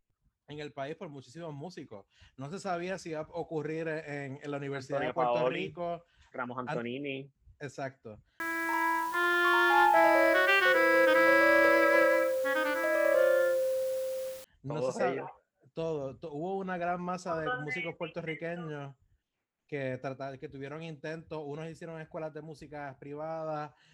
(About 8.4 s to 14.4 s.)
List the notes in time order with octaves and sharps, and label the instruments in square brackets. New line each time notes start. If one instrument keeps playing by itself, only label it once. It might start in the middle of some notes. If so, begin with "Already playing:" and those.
Already playing: [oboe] E4
[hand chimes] A#5
B5
[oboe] F4 [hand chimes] C6
[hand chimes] C6
C6
C#6
A#5
G#5
A5
[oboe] E4 [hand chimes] E5
[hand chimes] D#5
C#5
[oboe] F#4
G4
[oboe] F#4 [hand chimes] C5
[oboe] E4 [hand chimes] B4
[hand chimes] C5
[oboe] D#4
E4
[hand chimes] C#5
D5
C#5
B4
C#5
D5
C5
[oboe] C#4
D#4
D4
E4
[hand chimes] D#5
D5
C#5
[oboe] F4 [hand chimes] C5